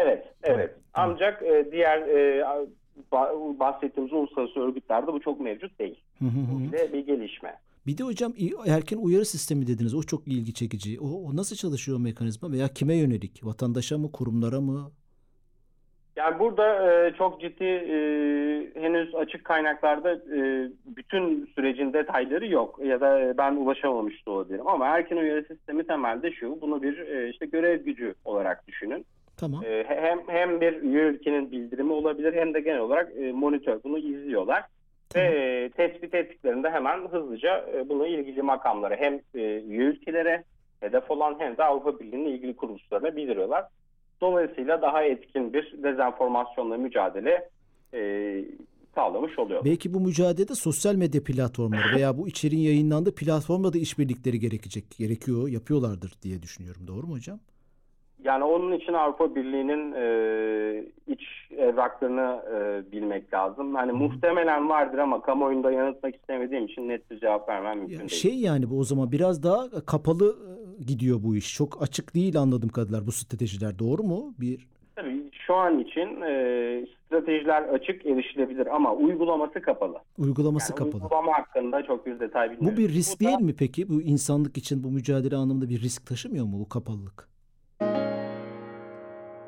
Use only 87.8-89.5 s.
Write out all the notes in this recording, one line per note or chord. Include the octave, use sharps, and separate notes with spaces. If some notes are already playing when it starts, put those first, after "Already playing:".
Already playing: A#2 G#3 D#4
C#4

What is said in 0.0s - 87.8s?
Evet, evet. Tamam. Ancak e, diğer e, bahsettiğimiz uluslararası örgütlerde bu çok mevcut değil. bu bile bir gelişme. Bir de hocam erken uyarı sistemi dediniz. O çok ilgi çekici. O, o nasıl çalışıyor o mekanizma veya kime yönelik? Vatandaşa mı, kurumlara mı? Yani burada e, çok ciddi e, henüz açık kaynaklarda e, bütün sürecin detayları yok ya da ben ulaşamamış da olabilirim ama erken uyarı sistemi temelde şu bunu bir e, işte görev gücü olarak düşünün. Tamam. E, hem hem bir üye ülkenin bildirimi olabilir hem de genel olarak e, monitör bunu izliyorlar. Tamam. Ve e, tespit ettiklerinde hemen hızlıca e, bunu ilgili makamlara hem e, üye ülkelere hedef olan hem de Avrupa Birliği'nin ilgili kuruluşlarına bildiriyorlar. Dolayısıyla daha etkin bir dezenformasyonla mücadele e, sağlamış oluyor. Belki bu mücadelede sosyal medya platformları veya bu içeriğin yayınlandığı platformla da işbirlikleri gerekecek, gerekiyor, yapıyorlardır diye düşünüyorum. Doğru mu hocam? Yani onun için Avrupa Birliği'nin e, iç evraklarını e, bilmek lazım. Hani muhtemelen vardır ama kamuoyunda yanıtmak istemediğim için net bir cevap vermem mümkün değil. Şey yani bu o zaman biraz daha kapalı e, gidiyor bu iş. Çok açık değil anladığım kadarıyla bu stratejiler. Doğru mu? Bir Tabii şu an için e, stratejiler açık erişilebilir ama uygulaması kapalı. Uygulaması Yani kapalı. Uygulama hakkında çok bir detay bilmiyorum. Bu bir risk da- değil mi peki? Bu insanlık için bu mücadele anlamında bir risk taşımıyor mu bu kapalılık?